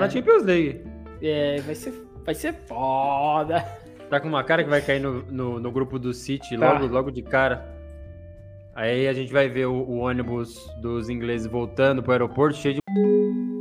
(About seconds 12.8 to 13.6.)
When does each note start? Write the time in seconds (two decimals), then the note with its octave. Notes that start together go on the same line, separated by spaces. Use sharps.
12.88 G3
12.96 G#4
13.04 B3